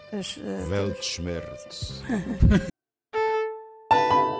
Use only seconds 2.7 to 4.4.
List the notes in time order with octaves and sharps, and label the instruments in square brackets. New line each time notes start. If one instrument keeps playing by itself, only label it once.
[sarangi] A4
[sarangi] B4 [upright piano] A5
[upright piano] B5